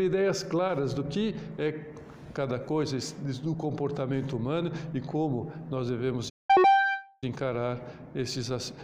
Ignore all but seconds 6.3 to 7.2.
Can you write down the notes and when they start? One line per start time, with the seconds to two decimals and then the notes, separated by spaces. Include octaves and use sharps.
6.49 G5
6.57 F#4
6.64 G5